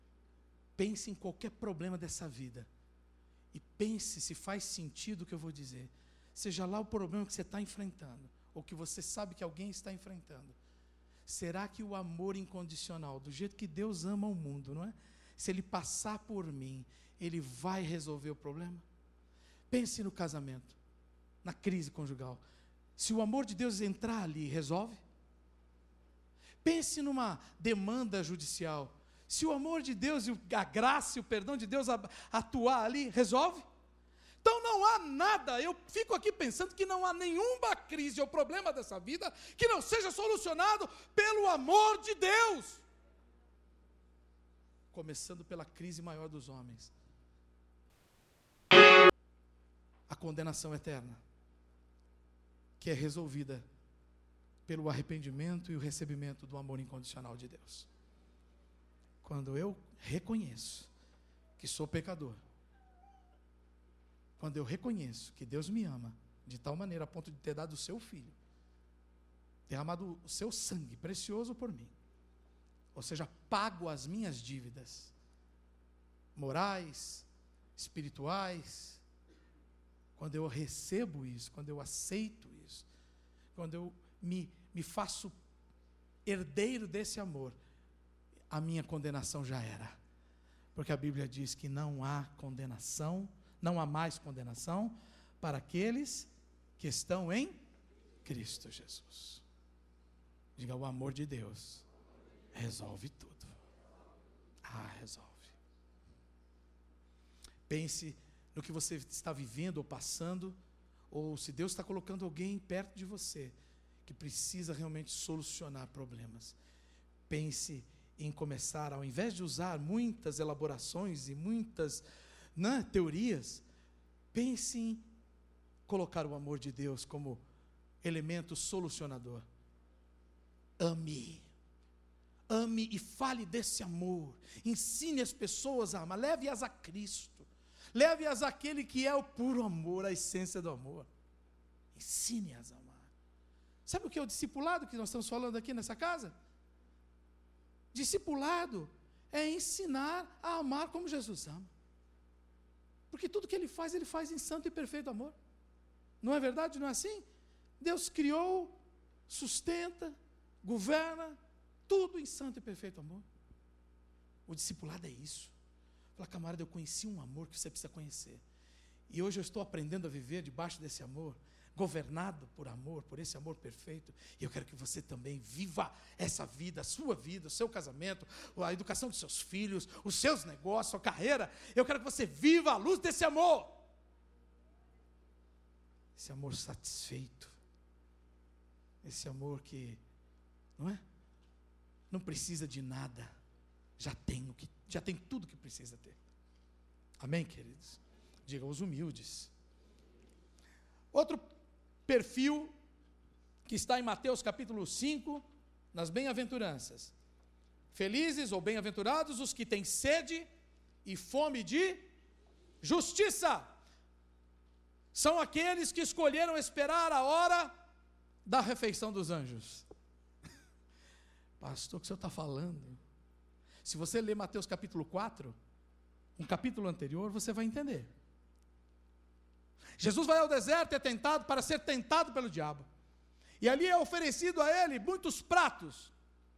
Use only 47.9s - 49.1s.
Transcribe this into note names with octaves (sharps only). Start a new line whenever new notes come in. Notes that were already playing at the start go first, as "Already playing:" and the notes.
F#3 F#4 G#4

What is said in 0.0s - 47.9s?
Pense em qualquer problema dessa vida e pense se faz sentido o que eu vou dizer. Seja lá o problema que você está enfrentando, ou que você sabe que alguém está enfrentando. Será que o amor incondicional, do jeito que Deus ama o mundo, não é? Se ele passar por mim, ele vai resolver o problema? Pense no casamento, na crise conjugal. Se o amor de Deus entrar ali, resolve? Pense numa demanda judicial. Se o amor de Deus e a graça e o perdão de Deus atuar ali, resolve? Então não há nada, eu fico aqui pensando que não há nenhuma crise ou problema dessa vida que não seja solucionado pelo amor de Deus. Começando pela crise maior dos homens,